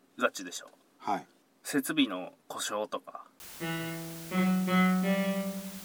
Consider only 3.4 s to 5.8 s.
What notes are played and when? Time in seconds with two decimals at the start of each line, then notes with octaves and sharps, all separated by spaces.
3.61 E3
4.31 F#3
4.67 F#3
5.03 G3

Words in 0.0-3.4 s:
がちでしょ。はい。設備の故障とか